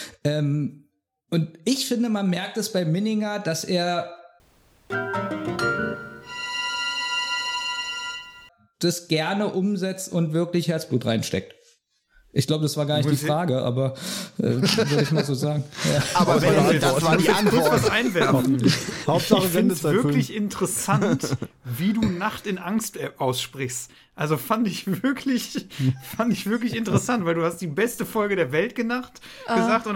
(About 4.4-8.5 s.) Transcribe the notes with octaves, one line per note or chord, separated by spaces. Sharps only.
A#2 B3 E4 G4 F6 G6
A#2 G3 G#3 A#5 E6
F3 D#4
C#2 F#2 B2 F#3 F4
C#3 G3 A#4 F6
E2 A3 F#6
B5 F6